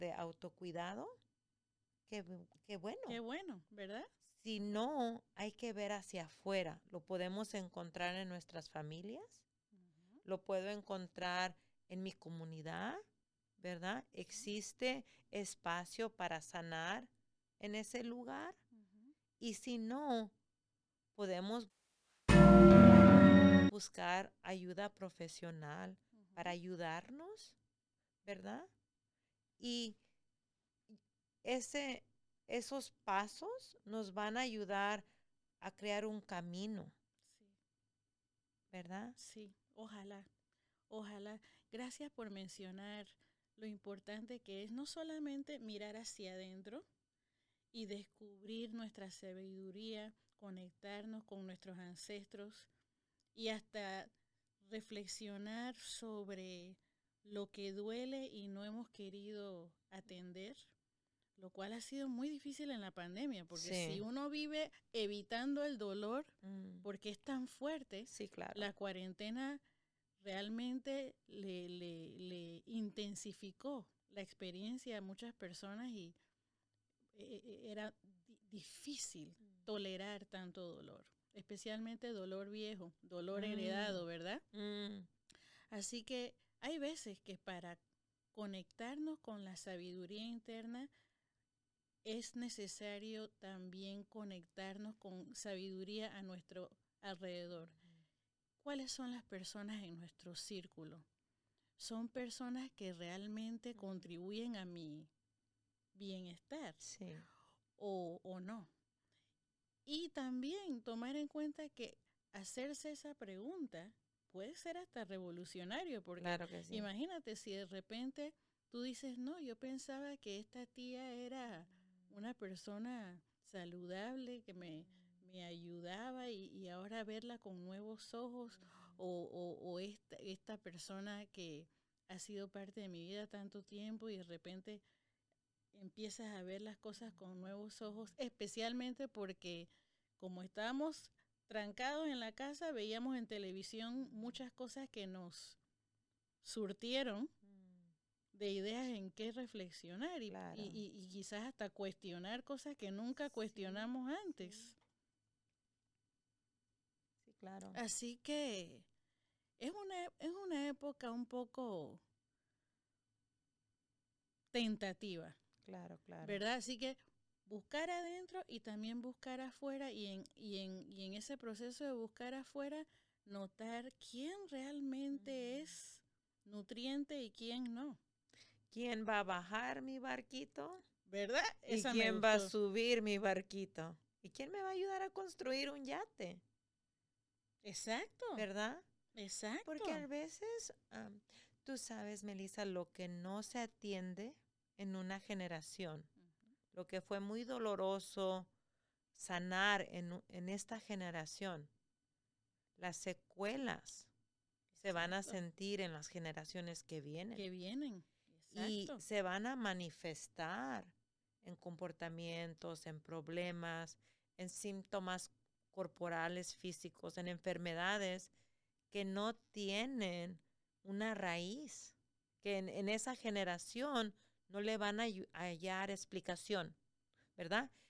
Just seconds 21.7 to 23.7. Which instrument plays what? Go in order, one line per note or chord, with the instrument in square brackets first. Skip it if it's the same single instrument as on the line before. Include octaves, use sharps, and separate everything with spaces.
[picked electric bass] A#1 [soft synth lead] D#3 [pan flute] G3 [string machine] F4
[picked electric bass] E2 [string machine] A2 A#3 B3
[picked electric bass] F#2 [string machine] C#4 A#6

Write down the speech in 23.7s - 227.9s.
buscar ayuda profesional para ayudarnos, ¿verdad? Y ese, esos pasos nos van a ayudar a crear un camino. ¿Verdad? Sí, ojalá, ojalá. Gracias por mencionar lo importante que es no solamente mirar hacia adentro y descubrir nuestra sabiduría, conectarnos con nuestros ancestros y hasta reflexionar sobre lo que duele y no hemos querido atender, lo cual ha sido muy difícil en la pandemia, porque si uno vive evitando el dolor, mm. porque es tan fuerte, sí, claro. la cuarentena realmente le, le, intensificó la experiencia a muchas personas y eh, eh, era difícil mm. tolerar tanto dolor, especialmente dolor viejo, dolor mm. heredado, ¿verdad? Mm. Así que hay veces que para conectarnos con la sabiduría interna es necesario también conectarnos con sabiduría a nuestro alrededor cuáles son las personas en nuestro círculo. Son personas que realmente contribuyen a mi bienestar sí. o, o no. Y también tomar en cuenta que hacerse esa pregunta puede ser hasta revolucionario, porque claro que sí. imagínate si de repente tú dices, no, yo pensaba que esta tía era una persona saludable, que me, me ayudaba y, ahora verla con nuevos ojos o, esta, esta persona que ha sido parte de mi vida tanto tiempo y de repente empiezas a ver las cosas con nuevos ojos, especialmente porque como estábamos trancados en la casa, veíamos en televisión muchas cosas que nos surtieron de ideas en qué reflexionar y, y, quizás hasta cuestionar cosas que nunca cuestionamos antes. Claro. Así que es una, es una época un poco tentativa. Claro, claro. ¿Verdad? Así que buscar adentro y también buscar afuera y en, y en, y en ese proceso de buscar afuera notar quién realmente es nutriente y quién no. ¿Quién va a bajar mi barquito? ¿Verdad? ¿Y quién va a subir mi barquito? ¿Y quién me va a ayudar a construir un yate? Exacto. ¿Verdad? Exacto. Porque a veces, tú sabes, Melissa, lo que no se atiende en una generación. Lo que fue muy doloroso sanar en, en esta generación, las secuelas se van a sentir en las generaciones que vienen. Que vienen. y se van a manifestar en comportamientos, en problemas, en síntomas corporales, físicos, en enfermedades que no tienen una raíz, que en, en esa generación no le van a hallar explicación, ¿verdad?